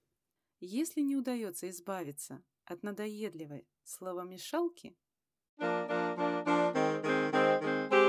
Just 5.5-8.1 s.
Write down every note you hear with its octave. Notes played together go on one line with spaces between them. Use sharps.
F3 A#3 D4
F3 A#3 D4
F3 A#3 D4
F3 A#3 D4
D#3 G#3 C4
D#3 G#3 C4
D#3 G#3 C4
D#3 G#3 C4
G#3 C4 G4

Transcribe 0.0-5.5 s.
Если не удается избавиться от надоедливой словомешалки,